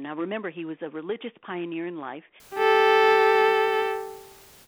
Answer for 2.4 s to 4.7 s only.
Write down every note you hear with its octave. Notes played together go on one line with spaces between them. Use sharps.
G4 A4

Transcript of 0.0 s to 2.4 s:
Now remember, he was a religious pioneer in life.